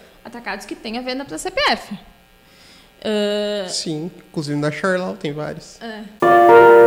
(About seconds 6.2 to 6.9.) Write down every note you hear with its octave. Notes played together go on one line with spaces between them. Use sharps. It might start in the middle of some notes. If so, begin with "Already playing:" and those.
F4 D5
A#4
G3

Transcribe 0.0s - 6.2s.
atacados que têm a venda para CPF. Ah, Sim, inclusive na Charlau tem vários. é,